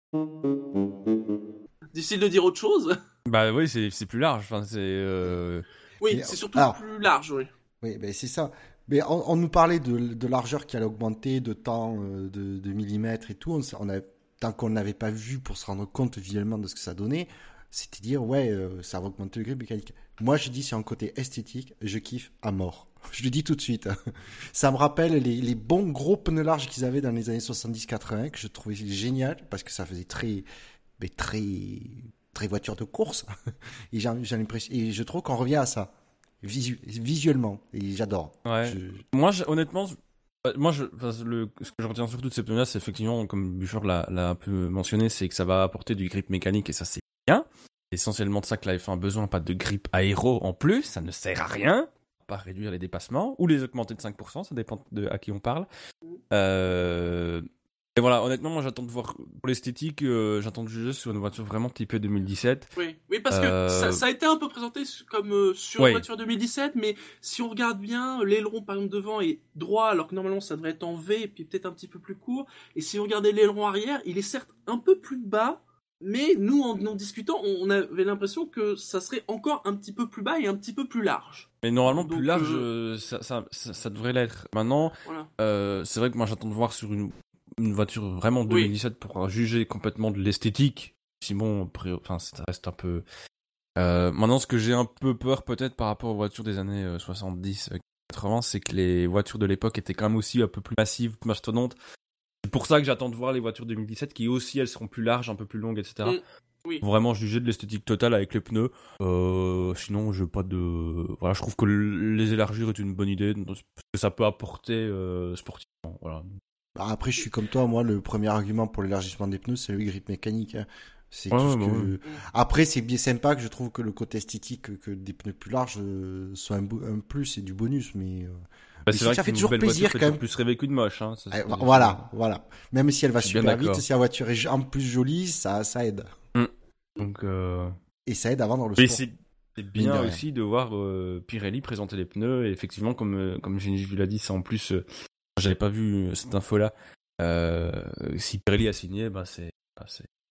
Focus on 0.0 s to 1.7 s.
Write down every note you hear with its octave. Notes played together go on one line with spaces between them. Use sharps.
D#3
C#3
G2
A2
G#2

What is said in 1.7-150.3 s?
difficile de dire autre chose. Bah oui, c'est c'est plus large. Enfin, c'est. euh, Oui, c'est surtout alors- plus large. Oui. Oui, ben c'est ça. Mais on, on nous parlait de, de largeur qui allait augmenter, de temps, euh, de, de millimètres et tout. On, on a, tant qu'on n'avait pas vu pour se rendre compte visuellement de ce que ça donnait, C'était dire, ouais, euh, ça va augmenter le grip mécanique. Moi, je dis, c'est un côté esthétique, je kiffe à mort. Je le dis tout de suite. Ça me rappelle les, les bons gros pneus larges qu'ils avaient dans les années 70-80, que je trouvais génial, parce que ça faisait très, mais très, très voiture de course. Et j'ai j'ai l'impression, et je trouve qu'on revient à ça. Visu, visuellement. Et j'adore. Ouais. Je- Moi, honnêtement, moi, je, enfin, le, ce que je retiens surtout de ces pneus-là, c'est effectivement, comme Buffer l'a, l'a un peu mentionné, c'est que ça va apporter du grip mécanique et ça, c'est bien. Essentiellement de ça que la F1 a besoin, pas de grip aéro en plus. Ça ne sert à rien. Pas réduire les dépassements ou les augmenter de 5%, ça dépend de à qui on parle. Euh, et voilà, honnêtement, moi, j'attends de voir pour l'esthétique, euh, j'attends de juger sur une voiture vraiment typée 2017. Oui, oui, parce que Euh, ça, ça a été un peu présenté comme euh, sur la voiture 2017, mais si on regarde bien, l'aileron par exemple devant est droit, alors que normalement ça devrait être en V, et puis peut-être un petit peu plus court. Et si vous regardez l'aileron arrière, il est certes un peu plus bas, mais nous, en, en discutant, on, on avait l'impression que ça serait encore un petit peu plus bas et un petit peu plus large. Mais normalement, Donc, plus large, euh, ça, ça, ça, ça devrait l'être. Maintenant, Voilà. Euh, c'est vrai que moi j'attends de voir sur une, une voiture vraiment 2017 pour juger complètement de l'esthétique. Sinon, après, enfin, ça reste un peu. Euh, maintenant, ce que j'ai un peu peur peut-être par rapport aux voitures des années euh, 70, euh, 80, c'est que les voitures de l'époque étaient quand même aussi un peu plus massives, plus mastodontes. C'est pour ça que j'attends de voir les voitures 2017 qui aussi elles seront plus larges, un peu plus longues, etc. Mm, oui. Pour Vraiment juger de l'esthétique totale avec les pneus. Euh, sinon, je pas de. Voilà, je trouve que les élargir est une bonne idée, parce que ça peut apporter euh, sportivement. Voilà. Bah, après, je suis comme toi. Moi, le premier argument pour l'élargissement des pneus, c'est le grip mécanique. hein. C'est Ouais, tout ce ouais, que. ouais. Après, c'est bien sympa que je trouve que le côté esthétique, que- que des pneus plus larges euh, soit un, plus et du bonus, mais. euh, Bah, Mais c'est vrai ça que fait toujours plaisir, quand même. plus rêver qu'une moche. Hein. Ça, c'est- voilà, voilà. Même si elle va super vite, si la voiture est en plus jolie, ça, ça aide. Donc, euh... Et ça aide à vendre le mais sport. c'est bien aussi de voir euh, Pirelli présenter les pneus. Et effectivement, comme euh, comme Gigi l'a dit, c'est en plus, euh, j'avais pas vu euh, cette info-là. Euh, si Pirelli a signé, bah c'est, bah, c'est,